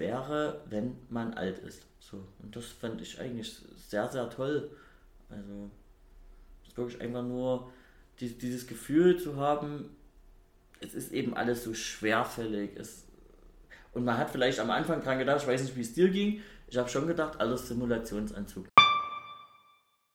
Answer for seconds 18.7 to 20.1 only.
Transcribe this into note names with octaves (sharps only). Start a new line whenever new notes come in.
D6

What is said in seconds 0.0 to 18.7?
wäre, wenn man alt ist. So. Und das fand ich eigentlich sehr, sehr toll. Also, es ist wirklich einfach nur dieses Gefühl zu haben, es ist eben alles so schwerfällig. Es, und man hat vielleicht am Anfang dran gedacht, ich weiß nicht, wie es dir ging, ich habe schon gedacht, alles Simulationsanzug,